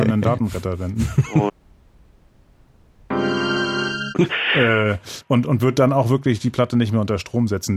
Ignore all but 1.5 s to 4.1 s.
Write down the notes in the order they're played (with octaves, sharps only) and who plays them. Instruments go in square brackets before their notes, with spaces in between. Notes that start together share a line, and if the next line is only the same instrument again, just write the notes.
[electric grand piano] G2 C4 G4 [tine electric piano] C#3 G#3 [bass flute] F4 [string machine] F6 G6